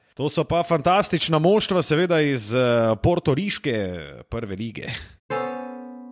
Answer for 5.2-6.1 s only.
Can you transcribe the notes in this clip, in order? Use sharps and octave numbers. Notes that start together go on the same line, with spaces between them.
B3 C#4 A4 C5